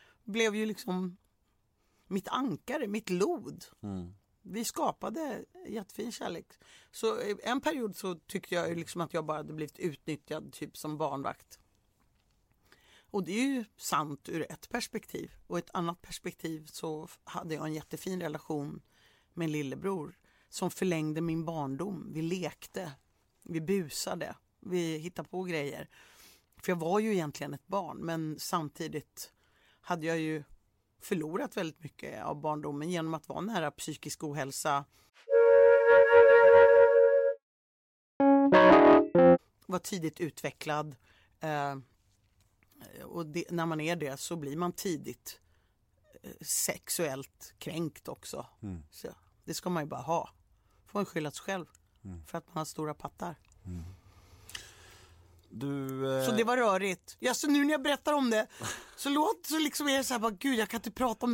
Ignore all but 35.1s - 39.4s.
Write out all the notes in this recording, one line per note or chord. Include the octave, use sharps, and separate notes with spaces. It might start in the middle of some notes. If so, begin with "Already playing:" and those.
A#4 C#5
C#4
F#3 D#4 C#5 B5
D4 E4 F#4 G#4 D#5
F3 C4